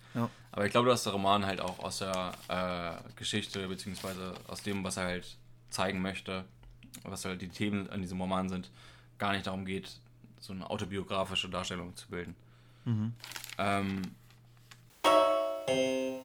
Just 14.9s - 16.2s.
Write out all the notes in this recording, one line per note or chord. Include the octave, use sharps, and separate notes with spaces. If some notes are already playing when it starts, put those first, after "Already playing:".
D#4 F#4 C#5 E5
C3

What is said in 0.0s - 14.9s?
Ja. Aber ich glaube, dass der Roman halt auch aus der äh, Geschichte, beziehungsweise aus dem, was er halt zeigen möchte, was halt die Themen an diesem Roman sind, gar nicht darum geht, so eine autobiografische Darstellung zu bilden. Ähm,